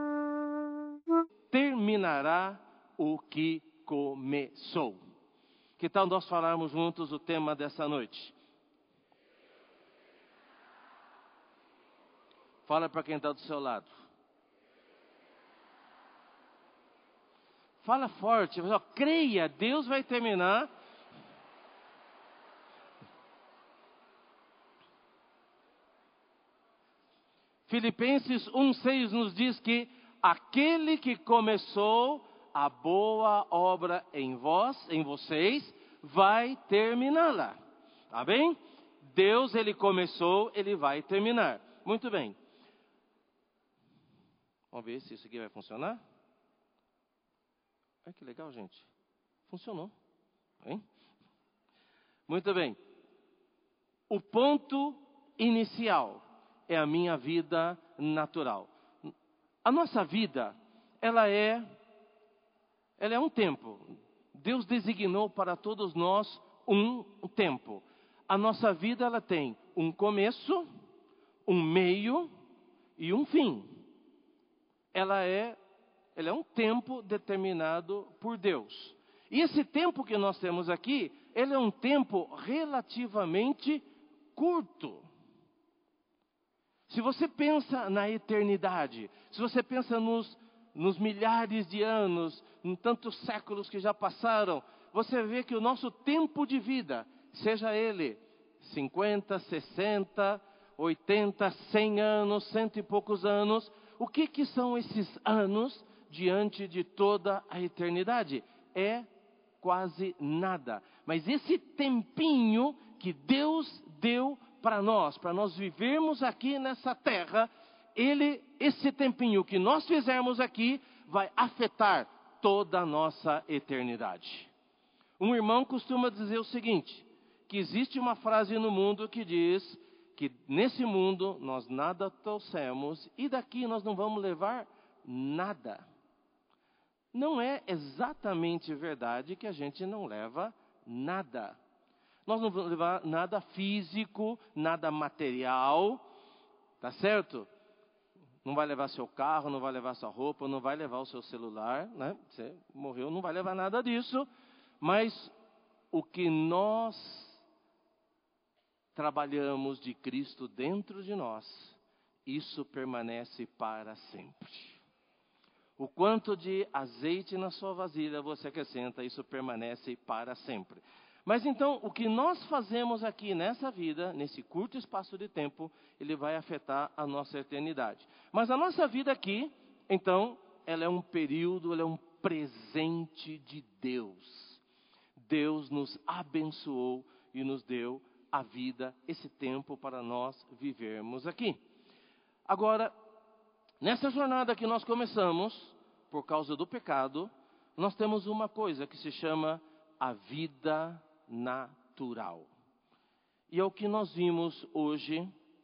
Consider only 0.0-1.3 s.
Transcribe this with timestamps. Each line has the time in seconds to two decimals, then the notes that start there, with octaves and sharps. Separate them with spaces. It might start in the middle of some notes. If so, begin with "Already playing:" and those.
Already playing: D4
1.07 E4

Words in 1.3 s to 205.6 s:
terminará o que começou. Que tal nós falarmos juntos o tema dessa noite? Fala para quem está do seu lado. Fala forte, creia, Deus vai terminar Filipenses 1,6 nos diz que aquele que começou a boa obra em vós, em vocês, vai terminá-la. Tá bem? Deus, ele começou, ele vai terminar. Muito bem. Vamos ver se isso aqui vai funcionar. Olha que legal, gente. Funcionou. Hein? Muito bem. O ponto inicial é a minha vida natural. A nossa vida, ela é ela é um tempo. Deus designou para todos nós um tempo. A nossa vida ela tem um começo, um meio e um fim. Ela é ela é um tempo determinado por Deus. E esse tempo que nós temos aqui, ele é um tempo relativamente curto. Se você pensa na eternidade, se você pensa nos, nos milhares de anos, em tantos séculos que já passaram, você vê que o nosso tempo de vida, seja ele 50, 60, 80, 100 anos, cento e poucos anos, o que, que são esses anos diante de toda a eternidade? É quase nada. Mas esse tempinho que Deus deu para nós, para nós vivermos aqui nessa terra, ele, esse tempinho que nós fizermos aqui, vai afetar toda a nossa eternidade. Um irmão costuma dizer o seguinte: que existe uma frase no mundo que diz que nesse mundo nós nada trouxemos e daqui nós não vamos levar nada. Não é exatamente verdade que a gente não leva nada. Nós não vamos levar nada físico, nada material, tá certo? Não vai levar seu carro, não vai levar sua roupa, não vai levar o seu celular, né? Você morreu, não vai levar nada disso. Mas o que nós trabalhamos de Cristo dentro de nós, isso permanece para sempre. O quanto de azeite na sua vasilha você acrescenta, isso permanece para sempre. Mas então, o que nós fazemos aqui nessa vida, nesse curto espaço de tempo, ele vai afetar a nossa eternidade. Mas a nossa vida aqui, então, ela é um período, ela é um presente de Deus. Deus nos abençoou e nos deu a vida, esse tempo para nós vivermos aqui. Agora, nessa jornada que nós começamos, por causa do pecado, nós temos uma coisa que se chama a vida natural. E é o que nós vimos hoje,